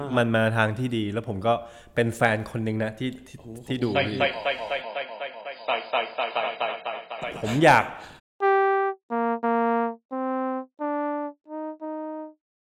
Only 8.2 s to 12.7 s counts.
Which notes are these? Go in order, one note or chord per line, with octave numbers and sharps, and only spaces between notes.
G4
A#3
A#3
C4
D4
D#4
D#4